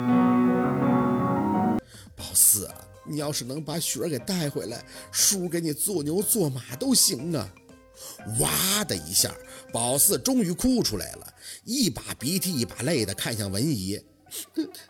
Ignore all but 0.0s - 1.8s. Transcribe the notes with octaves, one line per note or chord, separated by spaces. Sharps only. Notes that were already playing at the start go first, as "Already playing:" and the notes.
Already playing: B2 C#6
F#3 B3
B2
F#3 B3
C#2
B2 F#3 C#4
C#2
B2 F#3 C#4
G#2 A#5
F#3 A#3 D#4 F#5